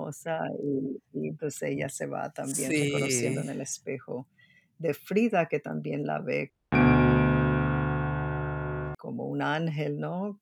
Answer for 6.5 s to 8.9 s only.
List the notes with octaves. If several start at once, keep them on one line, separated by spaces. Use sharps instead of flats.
D2 B2 D7